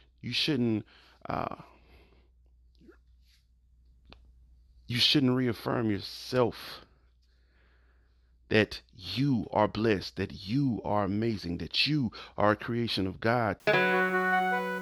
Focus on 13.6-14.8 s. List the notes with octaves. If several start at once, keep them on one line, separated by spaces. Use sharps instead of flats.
G#3
F#3 B4
F#4
F#4
F#5
B4